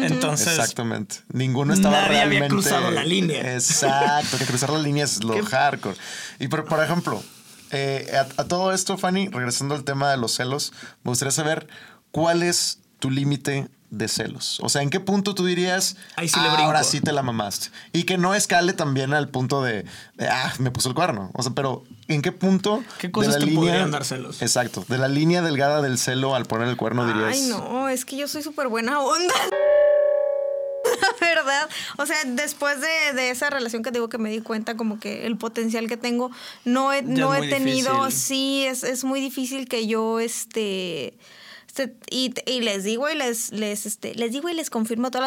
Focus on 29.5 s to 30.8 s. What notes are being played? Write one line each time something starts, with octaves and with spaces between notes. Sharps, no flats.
G4 A#4 C#5 D5 G#5 C#6